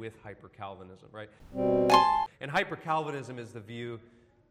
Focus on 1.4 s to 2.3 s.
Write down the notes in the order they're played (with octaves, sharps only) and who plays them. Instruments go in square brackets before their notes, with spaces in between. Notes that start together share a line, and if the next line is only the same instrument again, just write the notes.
[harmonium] B2 G3 C4
[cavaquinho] G#5 A5 C6